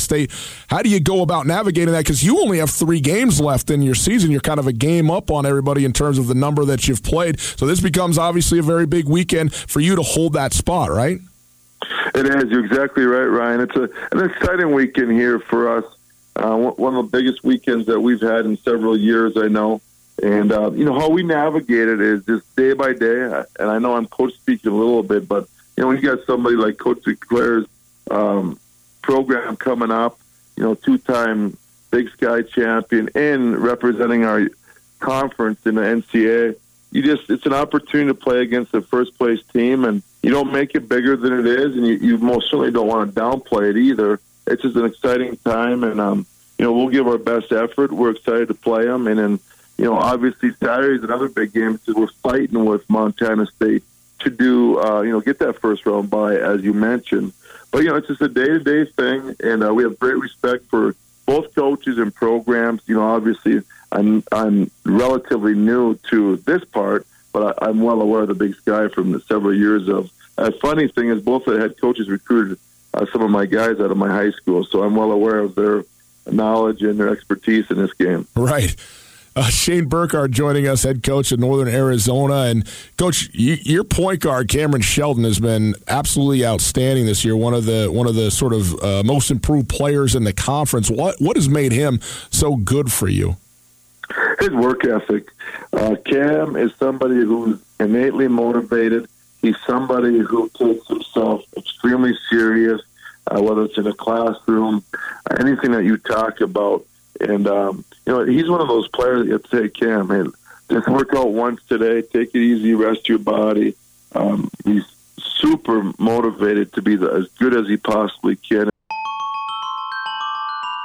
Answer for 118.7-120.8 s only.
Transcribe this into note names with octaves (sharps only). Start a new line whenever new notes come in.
A5
C#6
C#6
A5
E6 G7
C6
A5
G6
A5 F#7
D6
A5
F#6
B5 F7